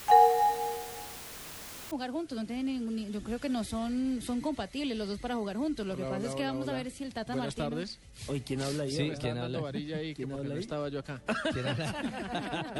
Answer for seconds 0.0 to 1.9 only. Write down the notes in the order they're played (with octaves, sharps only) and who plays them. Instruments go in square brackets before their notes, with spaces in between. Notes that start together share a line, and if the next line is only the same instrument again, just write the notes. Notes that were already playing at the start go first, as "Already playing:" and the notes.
[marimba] A#4 F#5 G#5